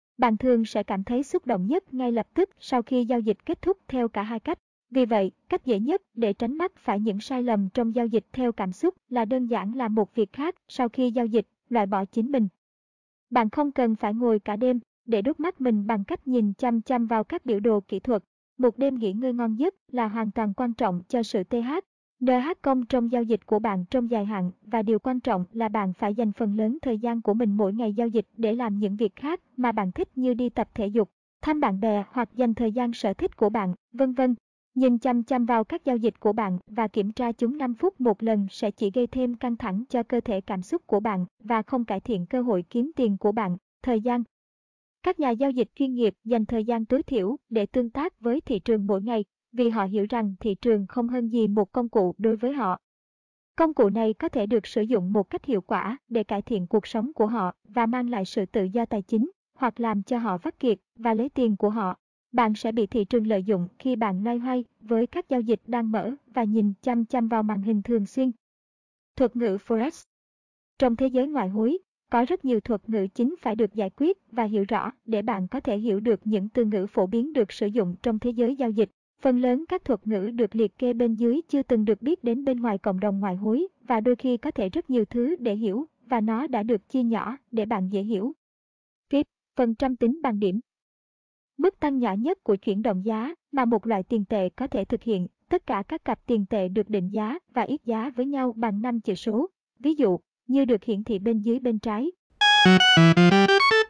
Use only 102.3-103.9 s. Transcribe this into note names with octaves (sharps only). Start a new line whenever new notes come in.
G#5
F#3
F#5
E3
F3
G3
G4
C#6
A4